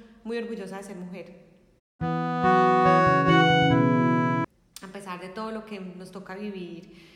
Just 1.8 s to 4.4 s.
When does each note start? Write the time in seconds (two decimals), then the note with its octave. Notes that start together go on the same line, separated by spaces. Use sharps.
2.01 E3 B3
2.44 F#3 F#4
2.85 E3 C#5
3.06 C#3
3.28 E3 F#5
3.50 C#3
3.62 C#3
3.70 B2 E4